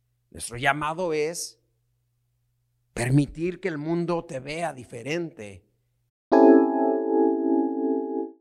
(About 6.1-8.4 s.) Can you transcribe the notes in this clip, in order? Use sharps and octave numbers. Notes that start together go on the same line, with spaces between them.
C4 C#4 E4 G4 A4 G#5